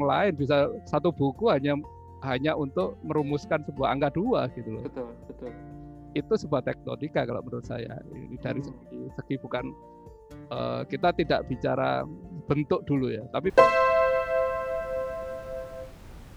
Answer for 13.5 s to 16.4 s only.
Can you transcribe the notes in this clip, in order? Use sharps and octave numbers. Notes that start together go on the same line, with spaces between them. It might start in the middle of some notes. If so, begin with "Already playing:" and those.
C5 E5 C6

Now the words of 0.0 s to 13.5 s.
lain bisa satu buku hanya hanya untuk merumuskan sebuah angka dua gitu loh betul betul itu sebuah tektonika kalau menurut saya ini dari hmm. segi segi bukan uh, kita tidak bicara bentuk dulu ya tapi